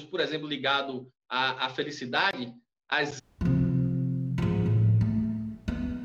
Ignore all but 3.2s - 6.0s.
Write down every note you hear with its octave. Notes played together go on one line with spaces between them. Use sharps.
C3 F3
G#2 F3
A2
A3
B3